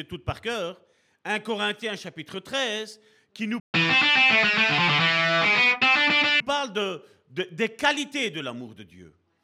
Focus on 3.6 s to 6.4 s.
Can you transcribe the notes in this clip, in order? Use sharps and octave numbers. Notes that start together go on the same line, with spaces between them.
E3
C4
D4
C4
A3
G#3
A3
D3
F3
D3
E3
G#3
B3
C4
D4
D4
D4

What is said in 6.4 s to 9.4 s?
parle de, des qualités de l'amour de Dieu.